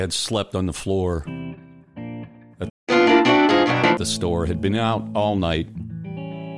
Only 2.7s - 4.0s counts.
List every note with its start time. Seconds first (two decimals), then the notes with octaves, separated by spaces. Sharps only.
2.89 D#2 B3 D4 F4
3.06 A#3 D4 E4 F4 A#4
3.25 C4 D4 F#4 C#5 D5 E5
3.49 E2 G#2 D#4 F4 G#4
3.66 G2 B2 D3 F#3 D4
3.83 E3 F3 A3 A#3 D4 D#4